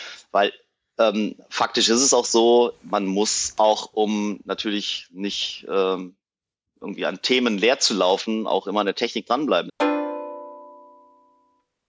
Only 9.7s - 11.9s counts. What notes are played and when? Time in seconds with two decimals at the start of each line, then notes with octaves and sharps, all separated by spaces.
9.80 C4 D4 F4 B4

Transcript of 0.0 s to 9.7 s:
weil ähm, faktisch ist es auch so, man muss auch, um natürlich nicht ähm, irgendwie an Themen leer zu laufen, auch immer an der Technik dranbleiben.